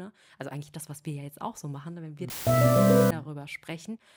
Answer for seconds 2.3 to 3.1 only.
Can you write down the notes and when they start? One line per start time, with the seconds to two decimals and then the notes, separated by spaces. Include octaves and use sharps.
2.47 B2 E5
2.61 C4 D5
2.76 G3 C5
2.89 C4 B4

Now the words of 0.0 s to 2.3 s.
Ne? Also eigentlich das, was wir ja jetzt auch so machen, wenn wir mhm.